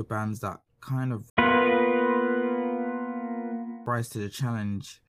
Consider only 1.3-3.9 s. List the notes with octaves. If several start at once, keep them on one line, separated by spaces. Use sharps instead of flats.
A#3 B3 F4 B4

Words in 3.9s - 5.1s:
rise to the challenge